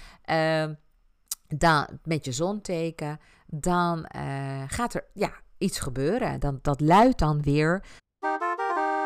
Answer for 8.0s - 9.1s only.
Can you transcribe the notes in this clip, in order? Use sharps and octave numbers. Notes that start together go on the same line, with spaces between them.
D#4 G4
F4 A4
G4 A#4
F4
D#4 G4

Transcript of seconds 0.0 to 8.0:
uh, dan, met je zonteken, dan uh, gaat er ja, iets gebeuren. Dan, dat luidt dan weer